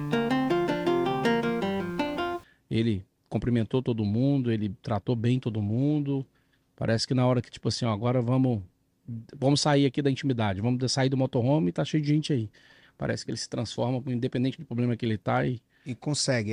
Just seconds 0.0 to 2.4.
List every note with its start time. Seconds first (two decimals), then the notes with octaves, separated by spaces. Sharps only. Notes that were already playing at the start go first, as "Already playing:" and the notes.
Already playing: D3
0.12 D2 A#3
0.31 D2 C4
0.50 F3 F4
0.68 F3 D4
0.87 C3 F4
1.05 D2 G4
1.24 F3 A#3
1.43 F3 A#3
1.62 G2 G3
1.80 F3
1.99 F2 D4
2.17 F3 F4